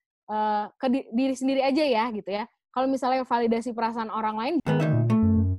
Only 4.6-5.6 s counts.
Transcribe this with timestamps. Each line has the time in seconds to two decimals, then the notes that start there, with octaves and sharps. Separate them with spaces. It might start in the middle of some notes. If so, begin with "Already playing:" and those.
4.66 D#2 G#2 D#3 B3
4.80 D2 D#4 E5
4.93 A#2
5.10 A3
5.22 F#2
5.37 F#2